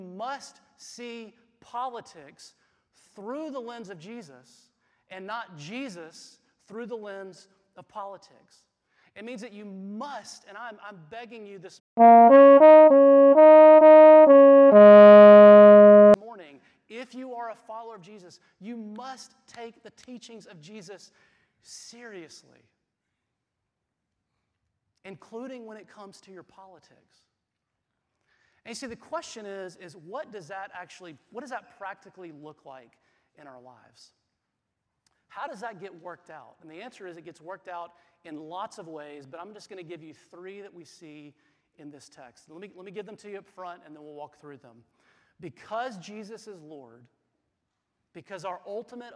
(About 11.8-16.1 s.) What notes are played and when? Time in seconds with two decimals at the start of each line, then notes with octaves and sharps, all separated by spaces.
11.99 A#3
12.30 C#4
12.60 D#4
12.90 C#4
13.35 D#4
13.81 D#4
14.27 C#4
14.72 G#3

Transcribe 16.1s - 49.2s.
morning, if you are a follower of Jesus, you must take the teachings of Jesus seriously, including when it comes to your politics. And you see, the question is, is what does that actually, what does that practically look like in our lives? How does that get worked out? And the answer is it gets worked out in lots of ways, but I'm just going to give you three that we see in this text. Let me, let me give them to you up front and then we'll walk through them. Because Jesus is Lord, because our ultimate